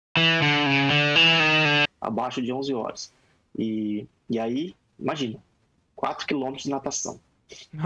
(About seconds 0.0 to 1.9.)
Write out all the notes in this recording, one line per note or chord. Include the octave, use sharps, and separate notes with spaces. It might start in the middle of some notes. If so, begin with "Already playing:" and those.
E3
D3
C#3
D3
E3
D#3
D3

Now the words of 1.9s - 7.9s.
abaixo de 11 horas. E, e aí, imagina, 4 quilômetros de natação.